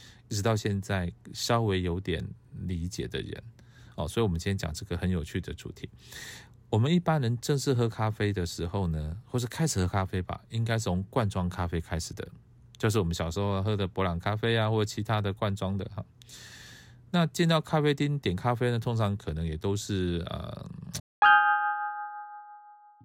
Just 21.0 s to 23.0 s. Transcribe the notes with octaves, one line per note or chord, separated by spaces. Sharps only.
G#5 D#6 F6 G6